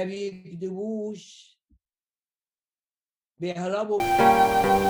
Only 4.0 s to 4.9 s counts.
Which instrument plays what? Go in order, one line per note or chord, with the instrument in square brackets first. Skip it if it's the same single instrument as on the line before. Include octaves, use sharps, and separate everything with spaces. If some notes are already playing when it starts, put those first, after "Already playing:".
Already playing: [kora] A#2 [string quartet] G5
[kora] G3 A#3 C#4
G2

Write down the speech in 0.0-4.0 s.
بيكذبوش. بيهربوا